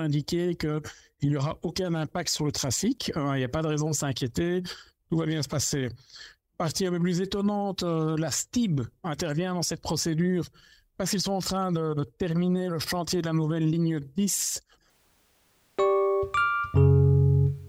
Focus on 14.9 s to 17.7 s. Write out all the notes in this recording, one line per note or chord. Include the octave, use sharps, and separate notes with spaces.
G4 D5 C#6
D6 F6
F#2 C#3 G#4